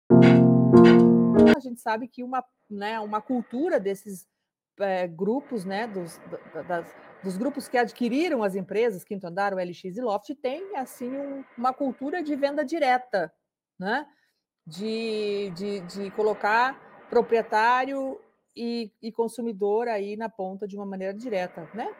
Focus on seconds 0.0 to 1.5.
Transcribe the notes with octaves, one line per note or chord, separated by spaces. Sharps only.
C3 F3 A#3
F3 A#3 F4
A#3 D#4 G#4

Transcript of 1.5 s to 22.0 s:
A gente sabe que uma, né, uma cultura desses é, grupos, né, dos, das, dos grupos que adquiriram as empresas, Quinto Andar, o LX e Loft, tem assim um, uma cultura de venda direta, né? De, de, de colocar proprietário e, e, consumidor aí na ponta de uma maneira direta, né?